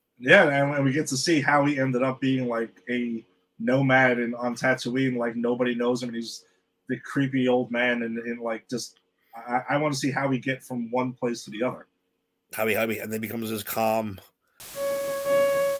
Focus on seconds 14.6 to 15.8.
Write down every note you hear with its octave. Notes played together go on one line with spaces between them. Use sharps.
C#5
C#5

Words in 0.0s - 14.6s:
Yeah, and we get to see how he ended up being like a nomad and on Tatooine, like nobody knows him, and he's the creepy old man, and, and like just I, I want to see how we get from one place to the other. How he how he and then becomes this calm,